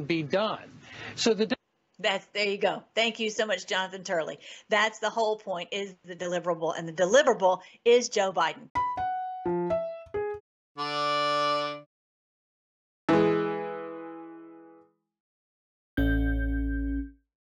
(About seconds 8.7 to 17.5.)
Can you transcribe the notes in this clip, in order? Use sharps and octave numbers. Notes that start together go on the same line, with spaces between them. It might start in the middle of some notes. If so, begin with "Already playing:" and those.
B5
F#5
F3
E5
G#4
D3 D5
E3 G#3
A1 C#4 G6